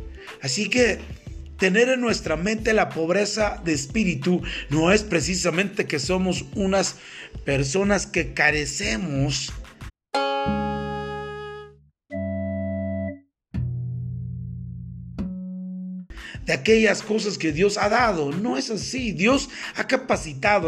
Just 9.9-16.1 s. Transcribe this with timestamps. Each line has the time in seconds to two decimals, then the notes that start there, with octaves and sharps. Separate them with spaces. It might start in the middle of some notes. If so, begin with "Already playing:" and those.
10.14 C#4 G#4
10.46 D2 D3 G#3
12.12 F#2 G3 E5
13.54 B1 F2
15.18 F#3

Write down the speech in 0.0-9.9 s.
Así que tener en nuestra mente la pobreza de espíritu no es precisamente que somos unas personas que carecemos